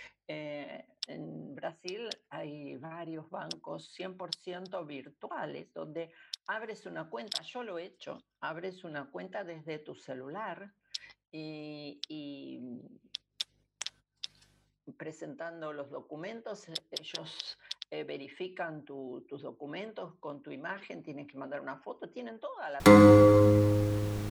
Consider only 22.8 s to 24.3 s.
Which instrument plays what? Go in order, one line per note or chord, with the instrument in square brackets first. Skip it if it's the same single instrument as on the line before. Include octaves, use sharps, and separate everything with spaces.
[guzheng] G#2